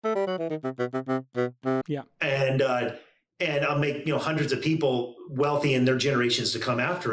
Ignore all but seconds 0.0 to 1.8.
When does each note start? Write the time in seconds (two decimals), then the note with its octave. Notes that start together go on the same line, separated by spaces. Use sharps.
0.04 A3
0.15 G3
0.27 F#3
0.39 E3
0.50 D#3
0.64 C3
0.79 B2
0.94 C3
1.08 C3
1.37 B2
1.65 C3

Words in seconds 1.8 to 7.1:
Yeah, and. Uh, and I'll make, you know, hundreds of people wealthy in their generations to come after